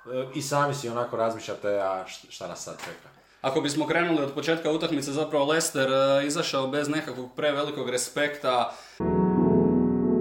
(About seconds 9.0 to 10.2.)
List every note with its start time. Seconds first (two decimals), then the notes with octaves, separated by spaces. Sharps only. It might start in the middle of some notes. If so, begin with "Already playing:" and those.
Already playing: E2 B2 F#3 A3
9.37 E2 B2 A3
10.02 B2 A3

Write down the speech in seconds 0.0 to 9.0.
i sami si onako razmišljate, a šta nas sad čeka. Ako bismo krenuli od početka utakmice, zapravo Lester izašao bez nekakvog prevelikog respekta,